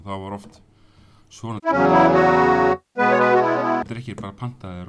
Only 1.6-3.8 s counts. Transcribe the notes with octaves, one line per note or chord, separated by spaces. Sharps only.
E4
E2 C#3 F#3 C#4
E4
F#4
B2 G#3 B3 B4
C#5
B4
F#4
E4
C#4
E4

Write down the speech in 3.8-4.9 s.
drikkir bara pantaðir